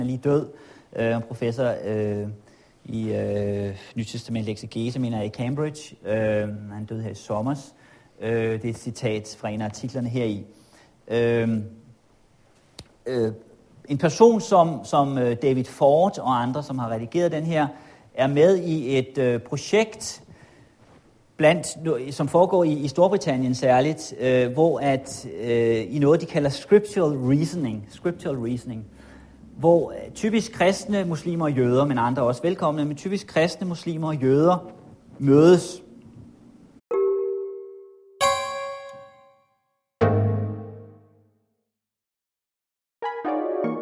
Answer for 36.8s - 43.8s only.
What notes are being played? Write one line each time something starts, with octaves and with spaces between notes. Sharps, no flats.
G4 A#4
C#5 G5 C6
G#2 D#3 A3 A#3 C4
A#4 G#5 B5
D#4 F4 F#4 G#4 C#5 D5
E3 A#3 C#6